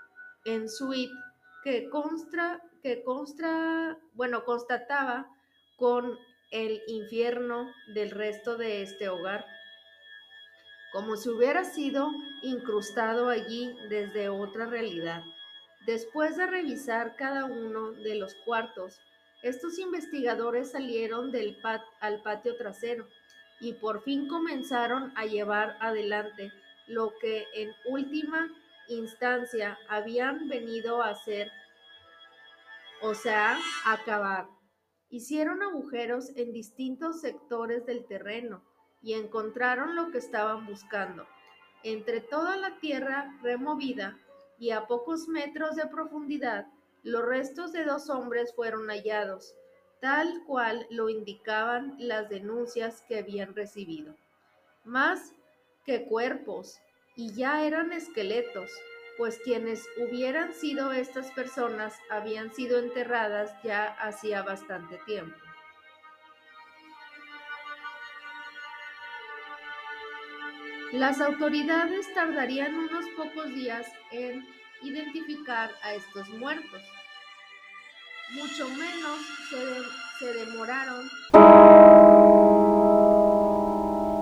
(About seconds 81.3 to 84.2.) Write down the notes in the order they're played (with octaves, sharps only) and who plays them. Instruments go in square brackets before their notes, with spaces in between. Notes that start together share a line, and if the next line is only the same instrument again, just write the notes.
[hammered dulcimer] G3 G#3 D#4 E4